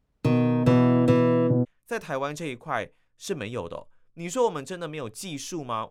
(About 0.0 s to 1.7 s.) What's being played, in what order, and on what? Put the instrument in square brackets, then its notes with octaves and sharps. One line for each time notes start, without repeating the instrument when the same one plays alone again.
[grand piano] B2 [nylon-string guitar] D#3
[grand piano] B2 [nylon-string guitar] E3
[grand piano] B2 [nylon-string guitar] E3
[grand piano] B2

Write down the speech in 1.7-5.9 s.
在台湾这一块是没有的。你说我们真的没有技术吗？